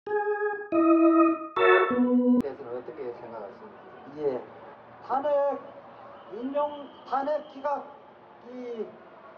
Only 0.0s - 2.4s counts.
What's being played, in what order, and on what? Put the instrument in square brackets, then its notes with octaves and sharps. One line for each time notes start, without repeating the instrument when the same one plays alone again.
[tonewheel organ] G#4
E4 D#5
F#4 A#4 C#5 E5 A5
B3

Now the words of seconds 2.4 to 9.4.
대해서는 어떻게 생각하십니까? 예. 탄핵, 인용 탄핵 기각이